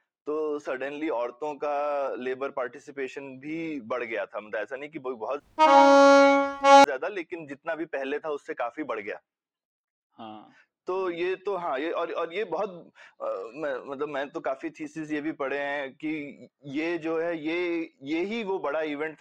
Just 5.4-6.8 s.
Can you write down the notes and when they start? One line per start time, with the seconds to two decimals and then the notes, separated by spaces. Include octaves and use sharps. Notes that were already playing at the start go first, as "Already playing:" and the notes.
5.59 D#4
5.67 C#4
6.64 C#4